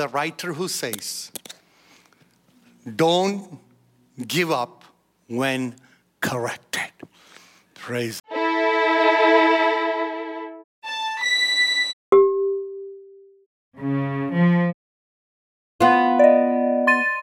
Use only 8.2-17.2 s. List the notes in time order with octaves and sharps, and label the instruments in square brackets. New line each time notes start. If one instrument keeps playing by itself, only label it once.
[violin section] E4 A4
A5
B6
[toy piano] G4
[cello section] C#3
F3
[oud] B3 F4
[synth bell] D5 D#5
C6 A6 D#7